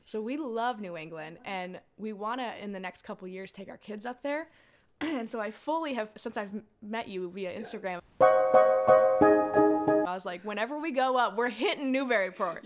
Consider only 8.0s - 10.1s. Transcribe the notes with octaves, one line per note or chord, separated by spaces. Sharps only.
C5 D#5 F#5 C#6
C5 D#5 F#5 C#6
C5 D#5 F#5 C#6
D#4 G#4 D#5 G#5
D#4 G#4 D#5 G#5
D#4 G#4 D#5 G#5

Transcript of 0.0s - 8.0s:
so we love new england and we want to in the next couple years take our kids up there and so I fully have since I've met you via Instagram.